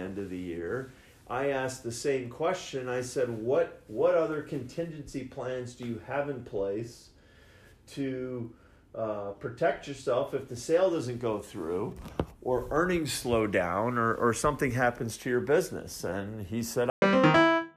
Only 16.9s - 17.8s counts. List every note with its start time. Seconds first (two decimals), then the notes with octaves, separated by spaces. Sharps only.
17.02 G3
17.13 C4
17.24 D#3
17.34 E4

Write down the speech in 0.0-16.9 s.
end of the year I asked the same question. I said, "What what other contingency plans do you have in place to uh, protect yourself if the sale doesn't go through, or earnings slow down, or or something happens to your business?" And he said,